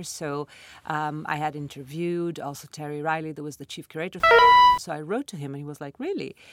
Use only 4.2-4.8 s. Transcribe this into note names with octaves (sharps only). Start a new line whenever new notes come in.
E5
A#4
B5